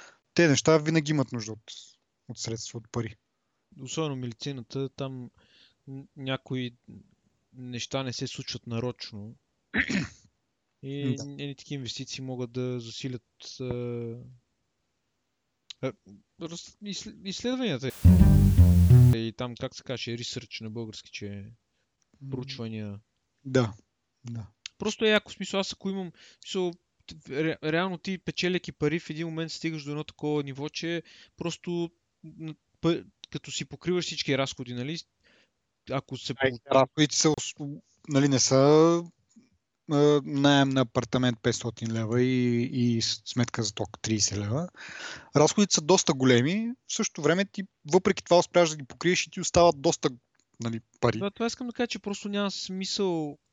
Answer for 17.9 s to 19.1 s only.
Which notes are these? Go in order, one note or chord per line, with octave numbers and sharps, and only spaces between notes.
F2 F#3
D1 G1 D2 G3
F2
B2